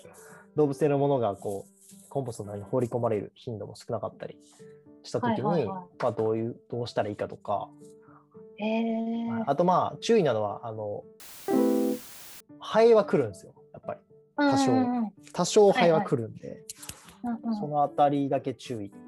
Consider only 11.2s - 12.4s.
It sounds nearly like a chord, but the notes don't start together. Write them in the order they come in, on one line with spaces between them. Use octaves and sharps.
G4 E4 C4 A3 B4